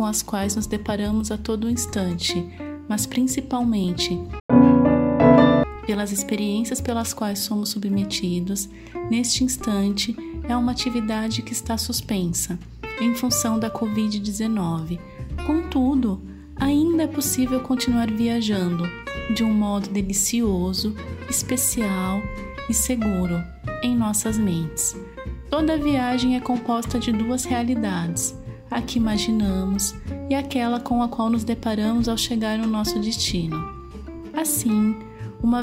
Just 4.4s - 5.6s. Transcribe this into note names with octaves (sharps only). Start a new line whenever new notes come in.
E2 C#3 F#3 B3 C#4 B4
D4 D5
D2 C#3 E3 B3 E4 E5
D4 D5